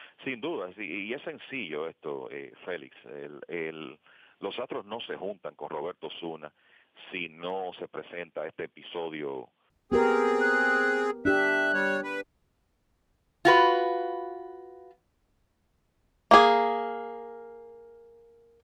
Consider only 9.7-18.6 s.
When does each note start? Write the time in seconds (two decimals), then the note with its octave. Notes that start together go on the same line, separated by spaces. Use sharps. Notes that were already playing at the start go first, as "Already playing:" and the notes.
9.92 B3 C4 G4 G#4 A#4
10.41 F#6
11.25 D4 G4 E5 F#6
11.74 G3 C#5
12.03 B4
13.45 F4 F#4 B4
16.31 A#3 G#4